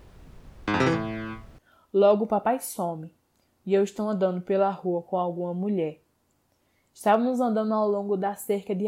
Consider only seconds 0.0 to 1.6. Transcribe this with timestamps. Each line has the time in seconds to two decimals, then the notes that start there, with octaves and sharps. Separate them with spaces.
0.68 G#2
0.74 F2
0.80 C3
0.86 E3
0.93 A2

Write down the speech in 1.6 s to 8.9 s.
Logo papai some e eu estou andando pela rua com alguma mulher. Estávamos andando ao longo da cerca de